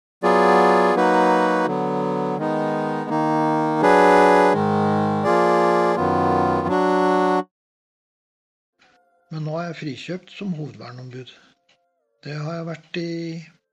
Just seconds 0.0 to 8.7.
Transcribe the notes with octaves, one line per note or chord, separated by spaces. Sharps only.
F#3 B3 F4 G#4 D5
F#3 A#3 D#4 F#4 B4
D3 F#3 B3
D#3 G#3 B3 D#4
D#3 A#3 D#4
F#3 D4 G#4 B4
G#2 D#3 G#3
F3 A#3 F4 G#4 D5
F#2 D#3 F#3 B3 F4
F#3 D4 F#4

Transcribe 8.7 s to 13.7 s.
Men nå er jeg frikjøpt som hovedverneombud. Det har jeg vært i